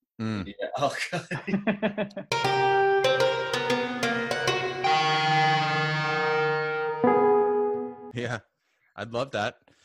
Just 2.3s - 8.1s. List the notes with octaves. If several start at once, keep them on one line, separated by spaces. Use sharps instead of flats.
A#4
G4
C4
A#4
B3
B3
A#3
F#5
F#4
A#4 G5
B3 G#4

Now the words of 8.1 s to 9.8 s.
Yeah, I'd love that.